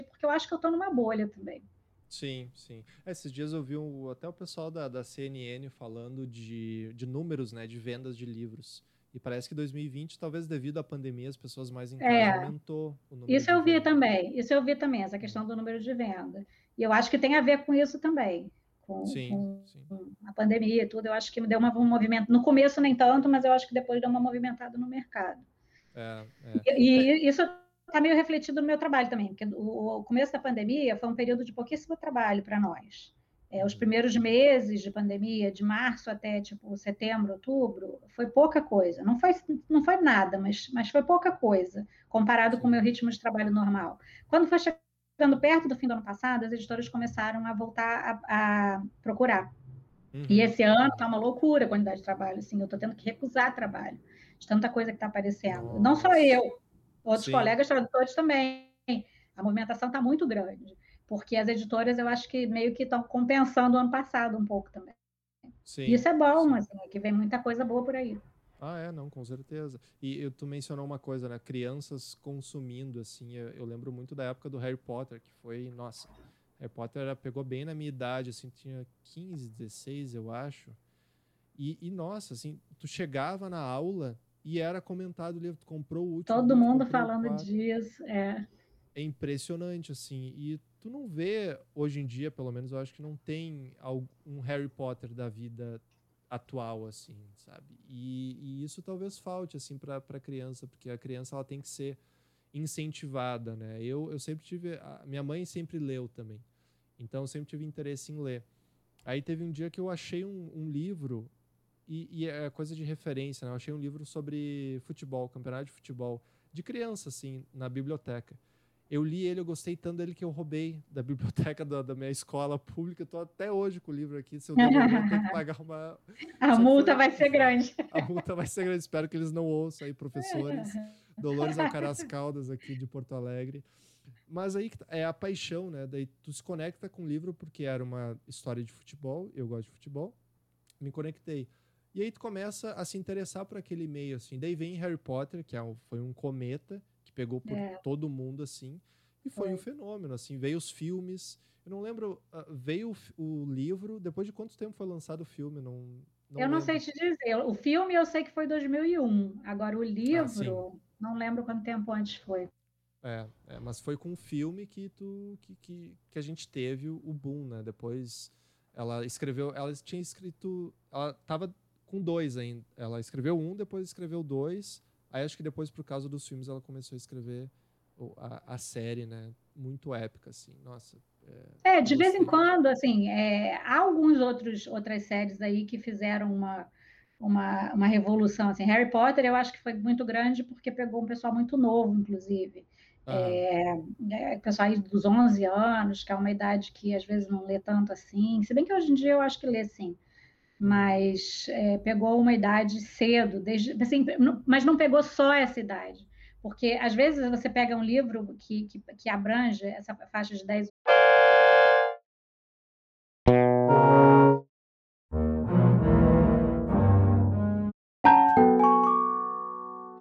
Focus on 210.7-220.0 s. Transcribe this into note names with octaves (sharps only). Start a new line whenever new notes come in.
A#4 C5 D5 F5 F#5 G#5
B2
C#3 A#4
D#2
B2 F3 F#3 G#3
A#1 D#2 D#3 E3 G#3
C#2 G2 F3 A#3
G#3
C#4 F#5 A5 A#5 G6
F#3 B3 A4 G5
G#5 C#6
C#6 D6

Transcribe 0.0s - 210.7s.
porque eu acho que eu estou numa bolha também. Sim, sim. É, esses dias eu vi um, até o pessoal da, da CNN falando de, de números, né, de vendas de livros. E parece que 2020, talvez devido à pandemia, as pessoas mais em casa é, aumentou o número. Isso eu vi também, isso eu vi também, essa questão do número de venda. E eu acho que tem a ver com isso também. Com, sim, com, sim. com a pandemia e tudo, eu acho que deu uma, um movimento. No começo nem tanto, mas eu acho que depois deu uma movimentada no mercado. É, é. E, e isso está meio refletido no meu trabalho também, porque o, o, começo da pandemia foi um período de pouquíssimo trabalho para nós. É, os primeiros meses de pandemia, de março até tipo setembro, outubro, foi pouca coisa. Não foi, não foi nada, mas, mas foi pouca coisa comparado com o meu ritmo de trabalho normal. Quando foi chegando perto do fim do ano passado, as editoras começaram a voltar a, a procurar. Uhum. E esse ano está uma loucura a quantidade de trabalho. Assim, eu estou tendo que recusar trabalho de tanta coisa que está aparecendo. Nossa. Não só eu, Outros Sim. colegas tradutores também. A movimentação está muito grande, porque as editoras eu acho que meio que estão compensando o ano passado um pouco também. Sim. Isso é bom, assim, é que vem muita coisa boa por aí. Ah, é, não, com certeza. E tu mencionou uma coisa, né? Crianças consumindo, assim. Eu, eu, lembro muito da época do Harry Potter, que foi, nossa, Harry Potter pegou bem na minha idade, assim, tinha 15, 16, eu acho. E, e nossa, assim, tu chegava na aula, e era comentado o livro, tu comprou o último. Todo mundo falando disso, é. É impressionante, assim. E tu não vê, hoje em dia, pelo menos, eu acho que não tem um Harry Potter da vida atual, assim, sabe? E, e isso talvez falte, assim, para a criança, porque a criança ela tem que ser incentivada, né? Eu, eu sempre tive. Minha mãe sempre leu também. Então eu sempre tive interesse em ler. Aí teve um dia que eu achei um, um livro e, e é coisa de referência, né? Eu achei um livro sobre futebol, campeonato de futebol, de criança, assim, na biblioteca. Eu li ele, eu gostei tanto dele que eu roubei da biblioteca da, da minha escola pública. Estou até hoje com o livro aqui. Se eu devolver, eu tenho que pagar uma. A Só multa foi... vai ser grande. A multa vai ser grande. Espero que eles não ouçam aí, professores. Dolores Alcaraz Caldas aqui de Porto Alegre. Mas aí tá, é a paixão, né? Daí tu se conecta com o livro porque era uma história de futebol. Eu gosto de futebol. Me conectei. E aí tu começa a se interessar por aquele meio, assim. Daí vem Harry Potter, que é um, foi um cometa pegou por é. todo mundo assim. E foi, foi, um fenômeno, assim. Veio os filmes. Eu não lembro. Uh, veio o, o, livro. Depois de quanto tempo foi lançado o filme? Não, não eu não sei te dizer. O filme eu sei que foi 2001. Agora o livro, ah, não lembro quanto tempo antes foi. É, é, mas foi com o filme que, tu, que, que, que a gente teve o boom, né? Depois ela escreveu. Ela tinha escrito. Ela tava com dois ainda. Ela escreveu um, depois escreveu dois. Aí acho que depois, por causa dos filmes, ela começou a escrever a, a série, né? Muito épica, assim. Nossa. É, é de vez em quando, assim, é, há alguns outros outras séries aí que fizeram uma, uma, uma revolução, assim. Harry Potter, eu acho que foi muito grande porque pegou um pessoal muito novo, inclusive. É, é, pessoal aí dos 11 anos, que é uma idade que às vezes não lê tanto assim. Se bem que hoje em dia eu acho que lê sim mas é, pegou uma idade cedo, desde, assim, mas não pegou só essa idade, porque às vezes você pega um livro que, que, que, abrange essa faixa de 10,